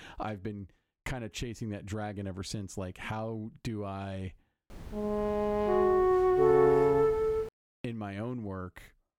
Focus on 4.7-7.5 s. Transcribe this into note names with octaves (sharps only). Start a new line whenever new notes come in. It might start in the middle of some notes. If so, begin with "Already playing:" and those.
G#3
F#4
C#3 A4